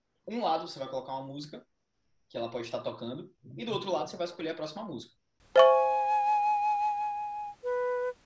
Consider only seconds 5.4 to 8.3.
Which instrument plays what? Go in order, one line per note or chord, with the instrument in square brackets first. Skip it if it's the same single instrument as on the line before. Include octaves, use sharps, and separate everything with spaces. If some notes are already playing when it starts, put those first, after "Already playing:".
[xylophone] C5 E5 C#6 [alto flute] G#5
[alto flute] B4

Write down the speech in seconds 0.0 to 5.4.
Um lado você vai colocar uma música, que ela pode estar tocando, e do outro lado você vai escolher a próxima música.